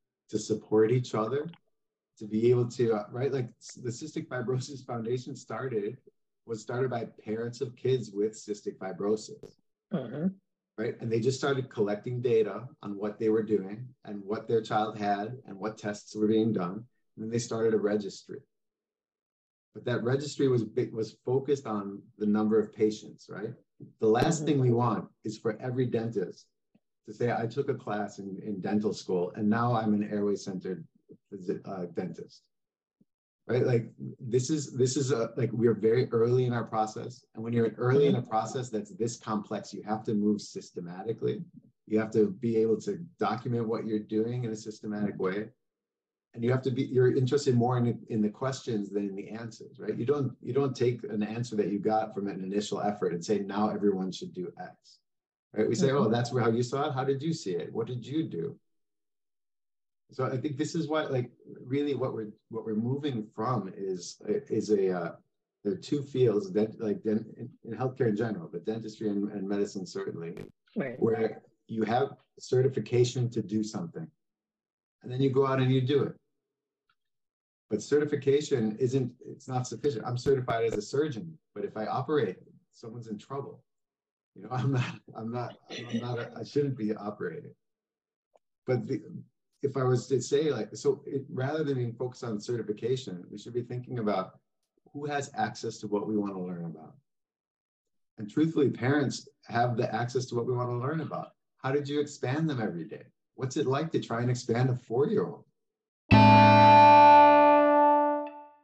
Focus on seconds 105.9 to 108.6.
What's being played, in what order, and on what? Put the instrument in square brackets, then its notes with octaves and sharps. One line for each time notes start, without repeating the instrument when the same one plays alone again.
[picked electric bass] A2 G#3 C4 [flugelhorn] D4 [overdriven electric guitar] E5 A5